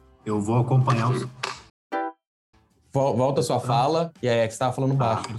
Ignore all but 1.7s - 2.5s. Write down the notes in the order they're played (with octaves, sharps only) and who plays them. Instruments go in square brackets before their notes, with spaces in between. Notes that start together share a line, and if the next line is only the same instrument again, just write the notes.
[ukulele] E4 G4 B4 D5